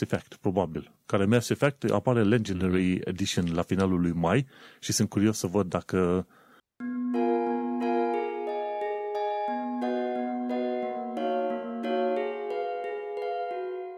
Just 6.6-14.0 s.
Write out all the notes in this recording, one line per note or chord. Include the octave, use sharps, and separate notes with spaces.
B3
F4 A#4 F5 G#5
B3
F4 A#4 F5 G#5
G#4
D#5 G#5
G#4
D#5 G#5
B3
F#4 B4 D#5 F#5
B3
F#4 B4 D#5 F#5
A#3
D#4 F#4 C#5 F5
A#3
D#4 F#4 C#5 F5
G#4
B4 F5
G#4
B4 F5
F#4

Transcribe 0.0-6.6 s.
Effect, probabil. Care Mass Effect apare Legendary Edition la finalul lui mai și sunt curios să văd dacă,